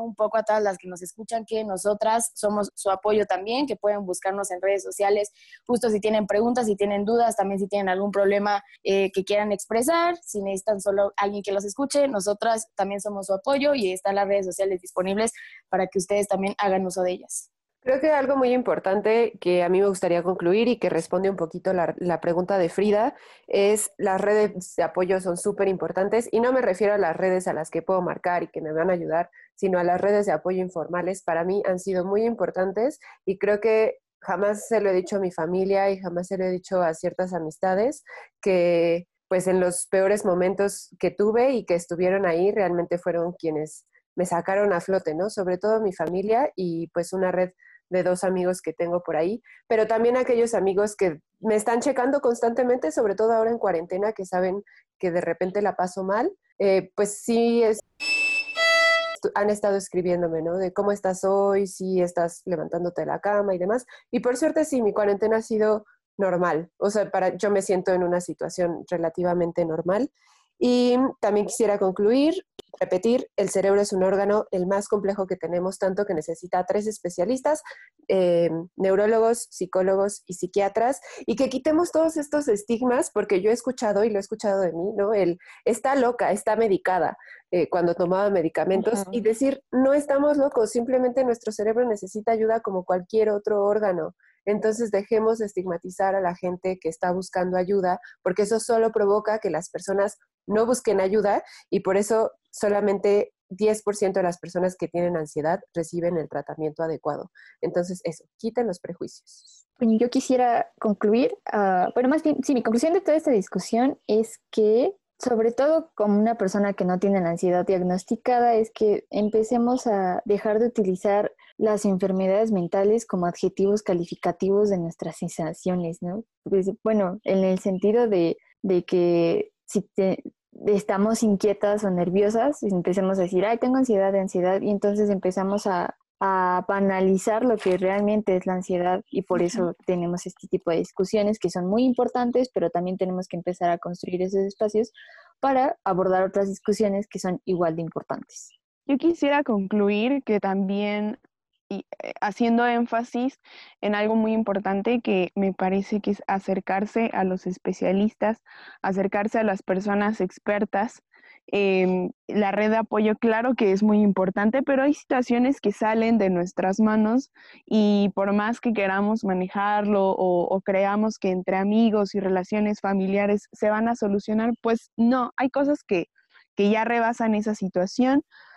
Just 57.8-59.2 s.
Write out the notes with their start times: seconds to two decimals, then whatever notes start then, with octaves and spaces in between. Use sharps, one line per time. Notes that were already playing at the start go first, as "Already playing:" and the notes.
58.02 E7
58.57 E5